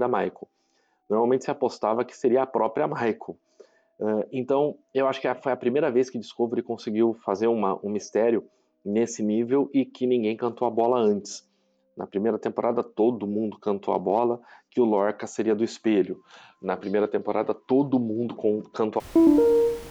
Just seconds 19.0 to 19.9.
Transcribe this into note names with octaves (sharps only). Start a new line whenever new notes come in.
E4
D4
A#4